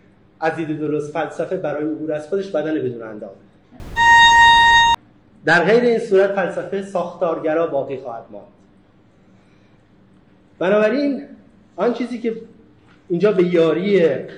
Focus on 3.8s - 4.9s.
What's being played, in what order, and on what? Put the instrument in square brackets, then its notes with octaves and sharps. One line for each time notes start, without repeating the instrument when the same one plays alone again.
[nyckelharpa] A#5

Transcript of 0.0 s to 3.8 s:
از دید درست فلسفه برای عبور از خودش بدن بدون اندام.